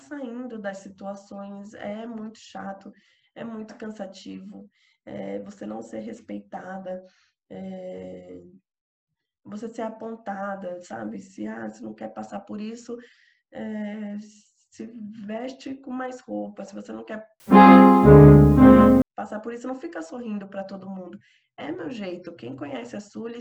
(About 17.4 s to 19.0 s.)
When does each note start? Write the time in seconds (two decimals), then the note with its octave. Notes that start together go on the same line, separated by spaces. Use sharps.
17.50 G3 C4 F4 G#4
18.04 D2 D3 G#3
18.59 A#2 G#3 C4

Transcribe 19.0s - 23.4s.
passar por isso, não fica sorrindo para todo mundo. É meu jeito. Quem conhece a Sully